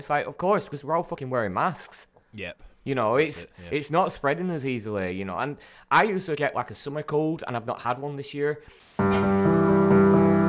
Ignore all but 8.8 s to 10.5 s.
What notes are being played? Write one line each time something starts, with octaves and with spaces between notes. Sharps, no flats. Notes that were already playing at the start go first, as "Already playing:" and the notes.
G2
G3
E3
G3
G2
E3